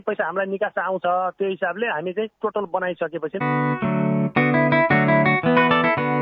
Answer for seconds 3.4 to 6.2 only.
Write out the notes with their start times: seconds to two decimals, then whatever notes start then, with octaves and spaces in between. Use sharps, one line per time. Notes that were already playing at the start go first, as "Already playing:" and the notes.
Already playing: D3 B3 F#4
3.82 D3 F#3 A3
4.36 D3 B3 F#4
4.54 E4
4.72 E4
4.90 D3 F#3 A3 F#4
5.08 E4
5.26 F#4
5.43 E3 B3
5.57 F#4 B4
5.71 A4 D5
5.84 E4 A4
5.97 D3 B3 F#4 B4